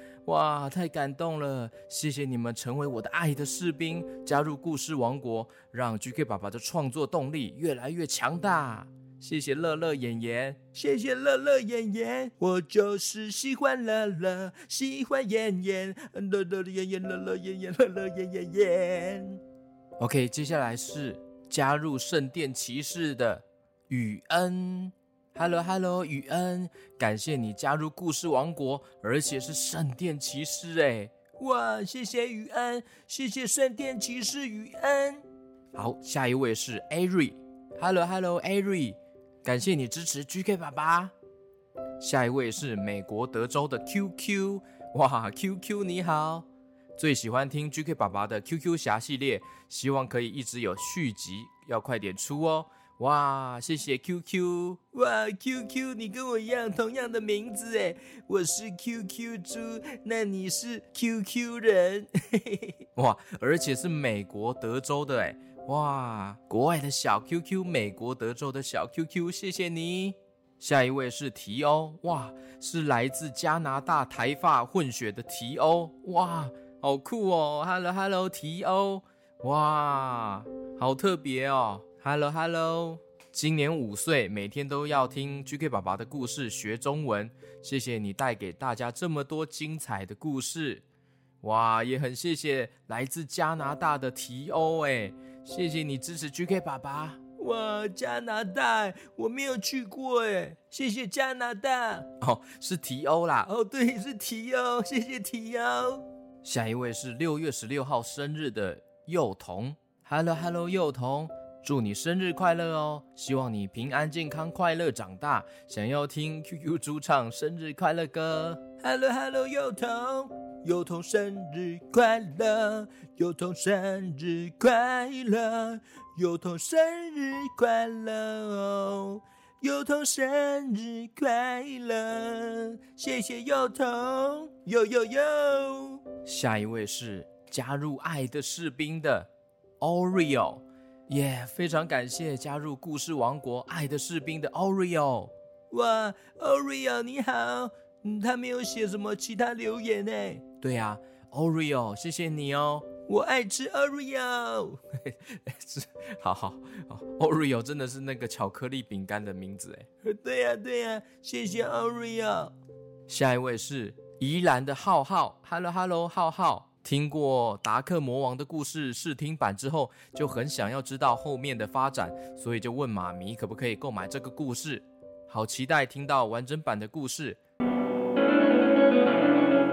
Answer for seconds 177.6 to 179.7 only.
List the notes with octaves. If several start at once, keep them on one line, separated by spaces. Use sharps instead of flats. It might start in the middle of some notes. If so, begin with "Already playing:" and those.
Already playing: E2 B2 G3 B3
G2 E3 A3 C#4
D4
C#4
B3
C#4
C#4
B3
F#2 C#3 E3 G3 C#4
D4
C#4
C#4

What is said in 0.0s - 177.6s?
哇，太感动了！谢谢你们成为我的爱的士兵，加入故事王国，让 GK 爸爸的创作动力越来越强大。谢谢乐乐演员，谢谢乐乐演员，我就是喜欢乐乐，喜欢演演，乐乐演演，乐乐演演，乐乐演演演。OK，接下来是加入圣殿骑士的 雨恩。Hello，Hello，雨恩，感谢你加入故事王国，而且是圣殿骑士哎！哇，谢谢雨恩，谢谢圣殿骑士雨恩。好，下一位是 Ari。Hello，Hello，Ari，感谢你支持 GK 爸爸。下一位是美国德州的 QQ。哇，QQ 你好，最喜欢听 GK 爸爸的 QQ 侠系列，希望可以一直有续集，要快点出哦。哇，谢谢 QQ！哇，QQ，你跟我一样，同样的名字诶，我是 QQ 猪，那你是 QQ 人，嘿嘿嘿哇，而且是美国德州的诶，哇，国外的小 QQ，美国德州的小 QQ，谢谢你。下一位是提欧，哇，是来自加拿大台发混血的提欧，哇，好酷哦！Hello Hello，提欧，哇，好特别哦。Hello Hello，今年五岁，每天都要听 GK 爸爸的故事学中文。谢谢你带给大家这么多精彩的故事，哇，也很谢谢来自加拿大的提欧，哎，谢谢你支持 GK 爸爸。哇，加拿大我没有去过，哎，谢谢加拿大。哦，是提欧啦，哦，对，是提欧， 谢谢提欧。下一位是六月十六号生日的幼童，Hello Hello，幼童。祝你生日快乐哦！希望你平安健康、快乐长大。想要听 QQ 主唱生日快乐歌？Hello Hello，幼童，幼童生日快乐，幼童生日快乐，幼童生日快乐哦，幼童生日快乐！谢谢幼童，哟哟哟！下一位是加入爱的士兵的 Oreo。耶！非常感谢加入故事王国爱的士兵的 Oreo。哇，Oreo 你好，他没有写什么其他留言呢？对呀，Oreo，谢谢你哦。我爱吃 Oreo。是，好好 好，Oreo 真的是那个巧克力饼干的名字哎。对呀对呀，谢谢 Oreo。下一位是宜兰的浩浩，Hello Hello，浩浩。听过达克魔王的故事试听版之后，就很想要知道后面的发展，所以就问妈咪可不可以购买这个故事。好期待听到完整版的故事，